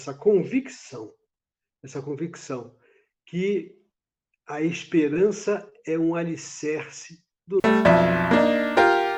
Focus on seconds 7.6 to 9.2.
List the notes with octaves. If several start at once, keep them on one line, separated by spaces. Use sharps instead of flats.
G3 A3
B1 F2 D5 E5
A#3 D4 D#4
F4 G4 A#4 F5 G5